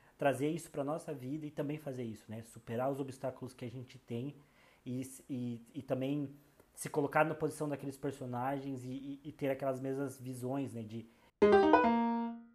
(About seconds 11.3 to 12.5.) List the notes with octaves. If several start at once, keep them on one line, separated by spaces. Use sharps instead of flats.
G#3
G4
D#4
B4
A#3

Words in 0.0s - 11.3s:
trazer isso para nossa vida e também fazer isso, né? Superar os obstáculos que a gente tem e, e, e também se colocar na posição daqueles personagens e, e, ter aquelas mesmas visões, né? De,